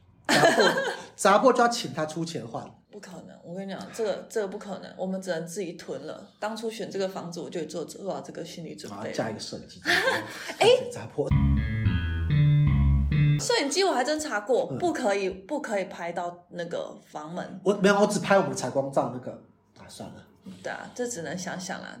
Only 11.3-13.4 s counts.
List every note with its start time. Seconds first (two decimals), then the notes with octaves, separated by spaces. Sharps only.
11.31 C#2
11.56 A2
11.85 E2
12.30 D3
12.67 C#2
13.11 D3